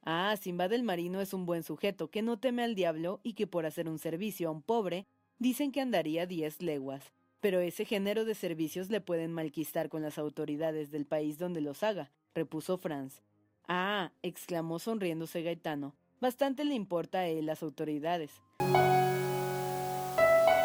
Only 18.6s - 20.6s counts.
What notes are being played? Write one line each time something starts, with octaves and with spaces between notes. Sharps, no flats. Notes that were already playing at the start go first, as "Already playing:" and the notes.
Already playing: C#3 F#3 G#5
F#5
E5
F#5